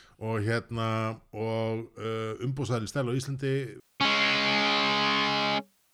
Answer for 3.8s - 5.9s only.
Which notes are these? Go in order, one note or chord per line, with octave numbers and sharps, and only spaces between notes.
G#3 C#4